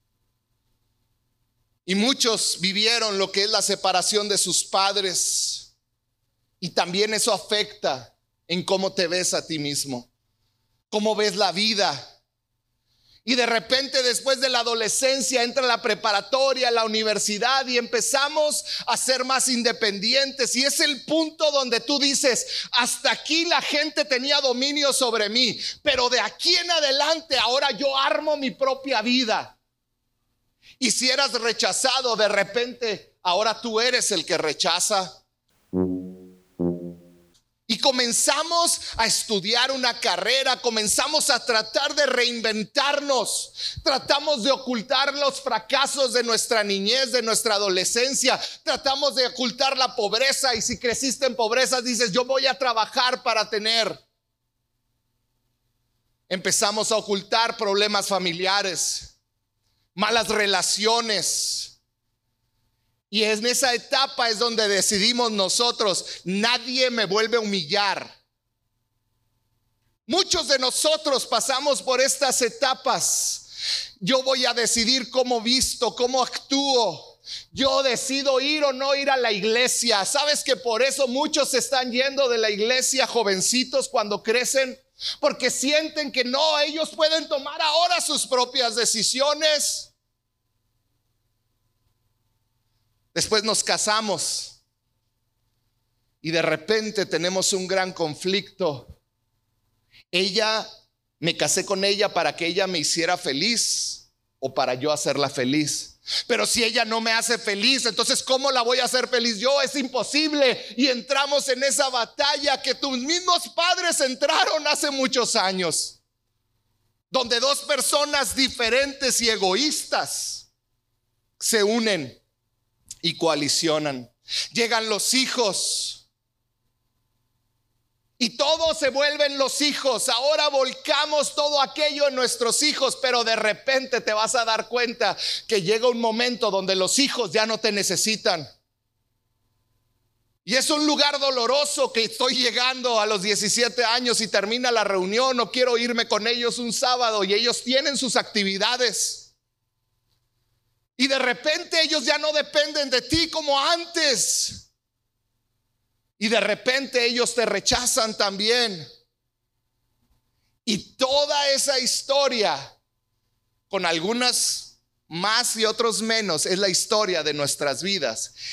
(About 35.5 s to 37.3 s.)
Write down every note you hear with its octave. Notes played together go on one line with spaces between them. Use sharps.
F#2
F2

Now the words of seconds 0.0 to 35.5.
Y muchos vivieron lo que es la separación de sus padres. Y también eso afecta en cómo te ves a ti mismo, cómo ves la vida, y de repente después de la adolescencia entra la preparatoria, la universidad y empezamos a ser más independientes. Y es el punto donde tú dices, hasta aquí la gente tenía dominio sobre mí, pero de aquí en adelante ahora yo armo mi propia vida. Y si eras rechazado, de repente ahora tú eres el que rechaza.